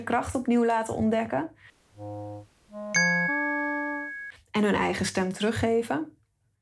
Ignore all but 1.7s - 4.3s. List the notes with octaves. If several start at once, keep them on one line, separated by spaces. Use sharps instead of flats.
G#2
G#3
F3 G#6 C#7
D4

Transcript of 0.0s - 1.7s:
kracht opnieuw laten ontdekken